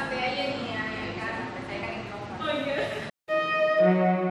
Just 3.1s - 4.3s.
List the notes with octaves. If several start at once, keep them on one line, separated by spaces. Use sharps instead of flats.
D#5
F#3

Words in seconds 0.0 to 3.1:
aja nih ya, ya kan? Saya kan. Oh iya.